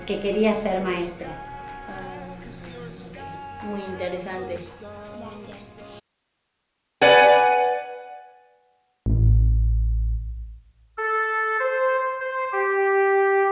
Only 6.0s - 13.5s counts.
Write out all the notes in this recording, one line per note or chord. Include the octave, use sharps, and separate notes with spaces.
B4 D5 F#5 G#5
A1
A4
C5
C5
G4